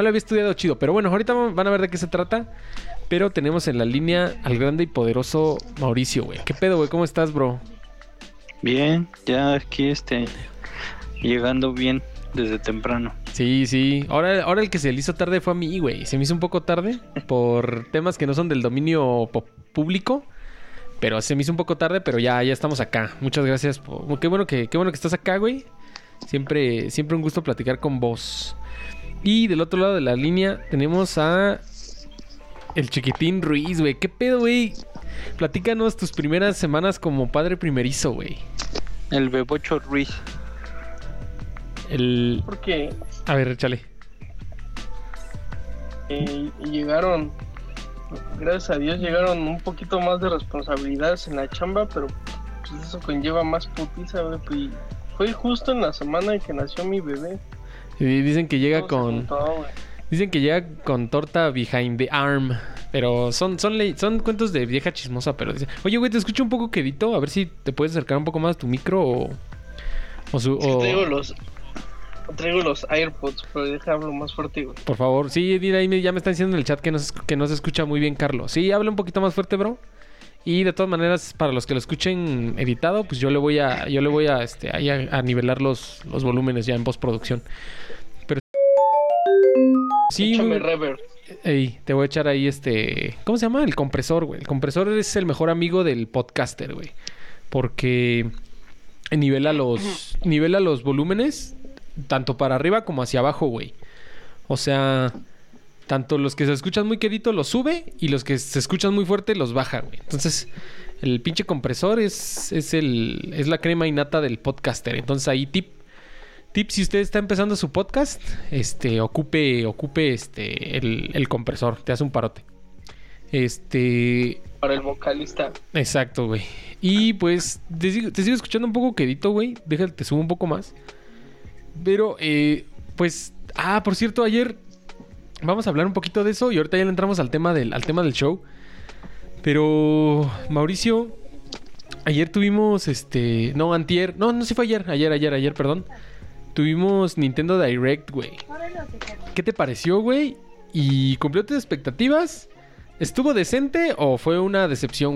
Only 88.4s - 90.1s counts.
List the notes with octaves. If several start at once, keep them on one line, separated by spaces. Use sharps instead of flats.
C#5
A5
D5
F5
G4
C5
C4
D#6
G#5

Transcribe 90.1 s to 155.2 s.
sí, Échame reverb. Te voy a echar ahí este. ¿Cómo se llama? El compresor, güey. El compresor es el mejor amigo del podcaster, güey. Porque nivela los. nivela los volúmenes. Tanto para arriba como hacia abajo, güey. O sea. Tanto los que se escuchan muy quedito los sube. Y los que se escuchan muy fuerte los baja, güey. Entonces. El pinche compresor es. es el. es la crema innata del podcaster. Entonces ahí tip. Tip, si usted está empezando su podcast, este, ocupe, ocupe este, el, el compresor, te hace un parote. Este, Para el vocalista. exacto, güey. Y pues, te sigo, te sigo escuchando un poco quedito, güey. Déjate, te subo un poco más. Pero, eh, pues, ah, por cierto, ayer vamos a hablar un poquito de eso y ahorita ya le entramos al tema del, al tema del show. Pero, Mauricio, ayer tuvimos, este, no, antier, no, no, sí fue ayer, ayer, ayer, ayer, perdón. Tuvimos Nintendo Direct, güey. ¿Qué te pareció, güey? ¿Y cumplió tus expectativas? ¿Estuvo decente o fue una decepción,